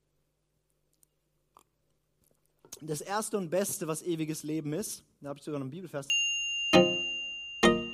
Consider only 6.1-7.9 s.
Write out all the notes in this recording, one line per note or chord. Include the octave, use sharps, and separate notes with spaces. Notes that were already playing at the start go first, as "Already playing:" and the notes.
Already playing: F7
F3 C4 D#4
A#3 F4 D#5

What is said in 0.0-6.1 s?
Das erste und beste, was ewiges Leben ist, da habe ich sogar noch einen Bibelvers